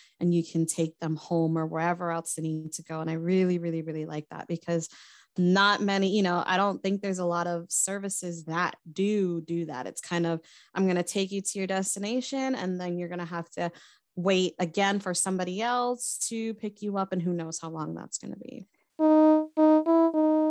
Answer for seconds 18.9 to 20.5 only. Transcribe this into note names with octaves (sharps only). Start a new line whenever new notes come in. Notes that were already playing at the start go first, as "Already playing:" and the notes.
D#4
D#4
E4
D#4